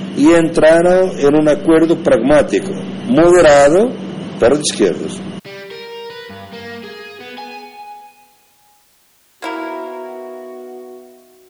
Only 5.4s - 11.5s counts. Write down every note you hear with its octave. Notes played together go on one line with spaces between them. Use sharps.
G3
A#4
B4
G2
A#3
G#4
B3
G#5
A#3 B3 D#4 E4 F#4 A#4